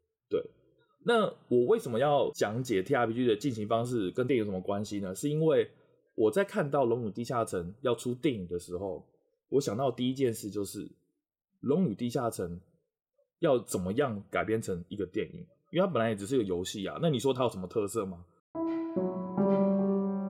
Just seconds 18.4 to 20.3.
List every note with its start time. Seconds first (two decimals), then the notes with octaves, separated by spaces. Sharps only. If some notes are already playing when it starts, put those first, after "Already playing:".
18.55 E4
18.96 F#3
19.37 G3
19.79 G4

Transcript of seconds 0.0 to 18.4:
对，那我为什么要讲解 TRPG 的进行方式跟电影有什么关系呢？是因为我在看到《龙与地下城》要出电影的时候，我想到第一件事就是《龙与地下城》要怎么样改编成一个电影，因为它本来也只是一个游戏啊。那你说它有什么特色吗？